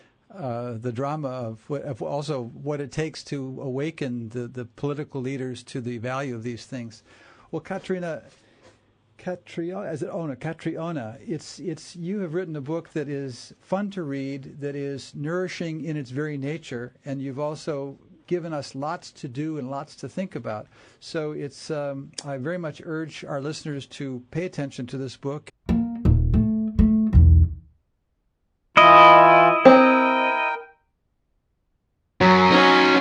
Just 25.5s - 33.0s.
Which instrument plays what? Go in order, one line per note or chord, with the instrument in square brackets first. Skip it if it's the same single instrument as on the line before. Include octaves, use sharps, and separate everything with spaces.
[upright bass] A#3
D#1
A3
A3
B1 E2
[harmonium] E3 F4 [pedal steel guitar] E4 D#5
[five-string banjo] C4 [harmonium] A#4 G5
[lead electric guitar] F#2 [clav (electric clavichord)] F#3
[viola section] C#4 [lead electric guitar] D#4 F#4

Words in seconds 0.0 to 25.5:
uh, the drama of, what, of, also what it takes to awaken the, the political leaders to the value of these things. Well, Katrina, Catriona, as it oh, Ona, Catriona. It's it's you have written a book that is fun to read, that is nourishing in its very nature, and you've also given us lots to do and lots to think about. So it's um, I very much urge our listeners to pay attention to this book